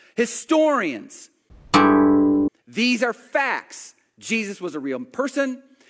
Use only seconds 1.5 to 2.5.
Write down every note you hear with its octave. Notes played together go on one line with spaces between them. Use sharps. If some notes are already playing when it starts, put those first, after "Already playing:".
G2 G#3 E4 G4 A4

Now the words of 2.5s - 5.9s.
these are facts. Jesus was a real person,